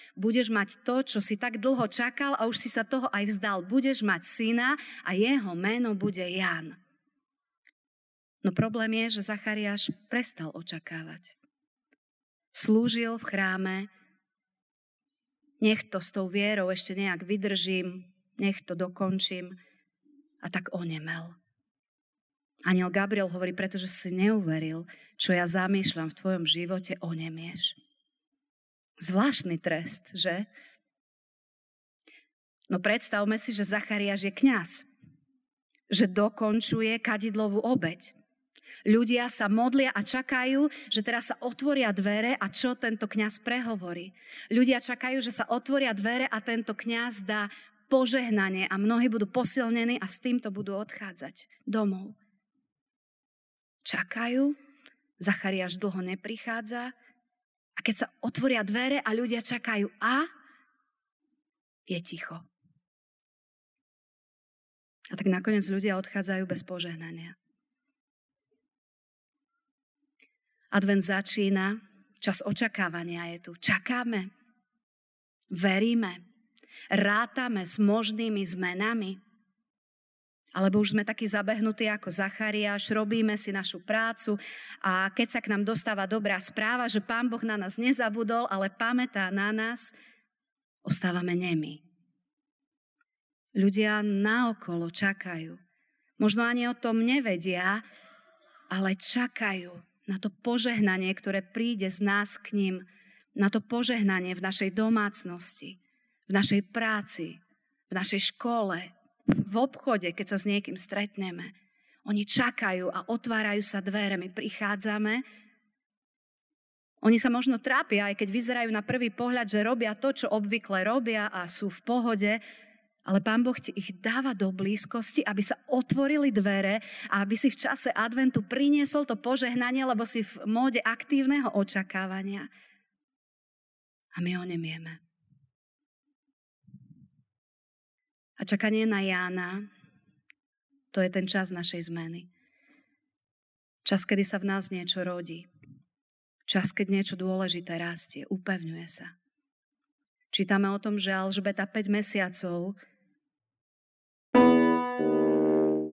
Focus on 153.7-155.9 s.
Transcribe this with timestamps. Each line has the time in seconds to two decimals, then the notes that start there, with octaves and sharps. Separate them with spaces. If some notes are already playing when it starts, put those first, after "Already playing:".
154.35 E2 B3
154.99 D#2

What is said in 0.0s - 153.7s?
Budeš mať to, čo si tak dlho čakal a už si sa toho aj vzdal. Budeš mať syna a jeho meno bude Jan. No problém je, že Zachariáš prestal očakávať. Slúžil v chráme, nech to s tou vierou ešte nejak vydržím, nech to dokončím a tak onemel. Aniel Gabriel hovorí, pretože si neuveril, čo ja zamýšľam v tvojom živote, onemieš. Zvláštny trest, že? No predstavme si, že Zachariáš je kňaz, že dokončuje kadidlovú obeď. Ľudia sa modlia a čakajú, že teraz sa otvoria dvere a čo tento kňaz prehovorí. Ľudia čakajú, že sa otvoria dvere a tento kňaz dá požehnanie a mnohí budú posilnení a s týmto budú odchádzať domov. Čakajú, Zachariáš dlho neprichádza a keď sa otvoria dvere a ľudia čakajú a je ticho. A tak nakoniec ľudia odchádzajú bez požehnania. Advent začína, čas očakávania je tu. Čakáme, veríme, rátame s možnými zmenami. Alebo už sme takí zabehnutí ako Zachariáš, robíme si našu prácu a keď sa k nám dostáva dobrá správa, že Pán Boh na nás nezabudol, ale pamätá na nás, ostávame nemi. Ľudia naokolo čakajú. Možno ani o tom nevedia, ale čakajú na to požehnanie, ktoré príde z nás k ním, na to požehnanie v našej domácnosti, v našej práci, v našej škole, v obchode, keď sa s niekým stretneme. Oni čakajú a otvárajú sa dvere. My prichádzame. Oni sa možno trápia, aj keď vyzerajú na prvý pohľad, že robia to, čo obvykle robia a sú v pohode, ale Pán Boh ti ich dáva do blízkosti, aby sa otvorili dvere a aby si v čase adventu priniesol to požehnanie, lebo si v móde aktívneho očakávania. A my ho nemieme. A čakanie na Jána, to je ten čas našej zmeny. Čas, kedy sa v nás niečo rodí. Čas, keď niečo dôležité rastie, upevňuje sa. Čítame o tom, že Alžbeta 5 mesiacov